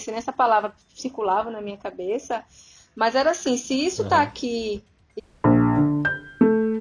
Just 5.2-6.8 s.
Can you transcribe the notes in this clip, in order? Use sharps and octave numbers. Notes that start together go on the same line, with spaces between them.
A#1
D3
G6
A3